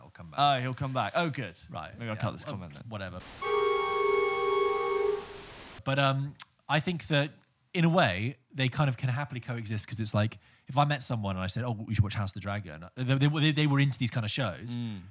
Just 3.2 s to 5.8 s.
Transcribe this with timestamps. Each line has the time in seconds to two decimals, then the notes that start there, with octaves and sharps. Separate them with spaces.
3.42 G4 G#4 A#4 C#6